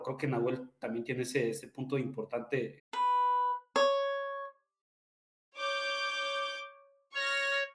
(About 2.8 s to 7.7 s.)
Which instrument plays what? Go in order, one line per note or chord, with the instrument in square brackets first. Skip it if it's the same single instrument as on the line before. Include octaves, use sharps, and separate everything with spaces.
[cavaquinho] B4
C#5
[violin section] C#5 D6 G6
[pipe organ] C#5 [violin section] C#6 F6 A#6